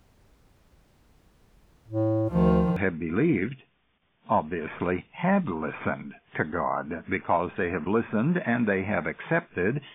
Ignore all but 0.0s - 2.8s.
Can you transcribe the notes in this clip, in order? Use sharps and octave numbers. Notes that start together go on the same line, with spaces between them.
A2
D2 D#3 F3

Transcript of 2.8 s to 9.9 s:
have believed obviously have listened to God because they have listened and they have accepted